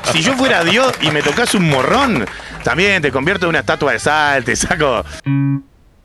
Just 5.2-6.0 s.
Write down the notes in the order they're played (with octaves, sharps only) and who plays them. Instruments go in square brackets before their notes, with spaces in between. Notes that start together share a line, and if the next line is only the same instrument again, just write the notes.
[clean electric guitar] C#3